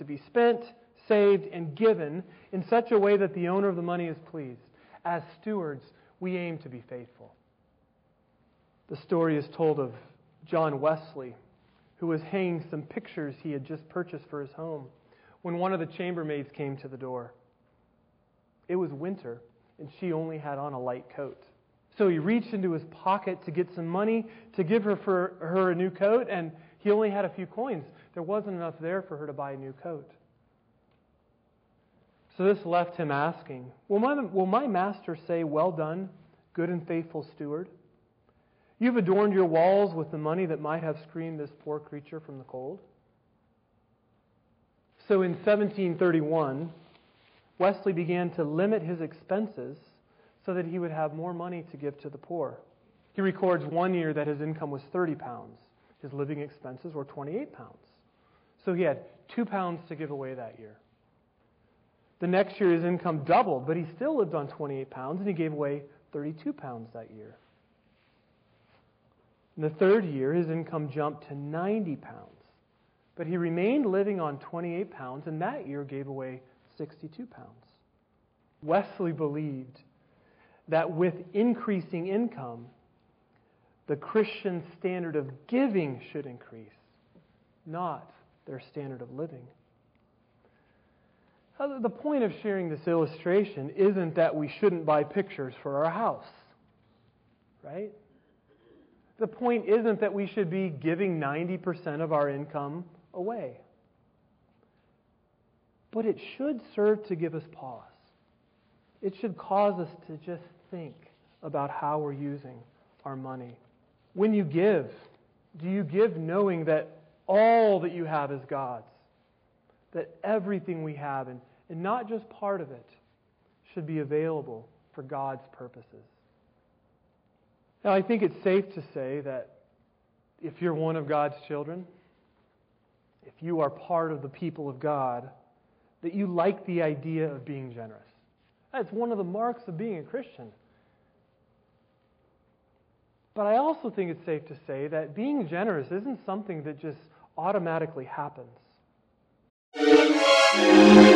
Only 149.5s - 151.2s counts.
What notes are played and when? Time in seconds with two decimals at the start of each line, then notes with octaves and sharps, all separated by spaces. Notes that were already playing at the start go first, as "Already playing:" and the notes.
149.72 D4 D#4 A4 A#4 F#5
150.08 C#5 E5 G#5 C6 C#6 F6
150.51 G#3 D#4 F4 F#4 C5 G#5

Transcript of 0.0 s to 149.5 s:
to be spent, saved, and given in such a way that the owner of the money is pleased. As stewards, we aim to be faithful. The story is told of John Wesley, who was hanging some pictures he had just purchased for his home when one of the chambermaids came to the door. It was winter, and she only had on a light coat. So he reached into his pocket to get some money to give her for her a new coat, and he only had a few coins. There wasn't enough there for her to buy a new coat. So this left him asking, Will my, will my master say, Well done, good and faithful steward? You've adorned your walls with the money that might have screened this poor creature from the cold. So in 1731, Wesley began to limit his expenses so that he would have more money to give to the poor. He records one year that his income was 30 pounds. His living expenses were 28 pounds. So he had two pounds to give away that year. The next year, his income doubled, but he still lived on 28 pounds, and he gave away 32 pounds that year. In the third year, his income jumped to 90 pounds, but he remained living on 28 pounds, and that year gave away 62 pounds. Wesley believed that with increasing income, the Christian standard of giving should increase, not their standard of living. The point of sharing this illustration isn't that we shouldn't buy pictures for our house, right? The point isn't that we should be giving 90% of our income away. But it should serve to give us pause. It should cause us to just think about how we're using our money. When you give, do you give knowing that all that you have is God's? That everything we have, and, and not just part of it, should be available for God's purposes. Now, I think it's safe to say that if you're one of God's children, if you are part of the people of God, that you like the idea of being generous. That's one of the marks of being a Christian. But I also think it's safe to say that being generous isn't something that just automatically happens.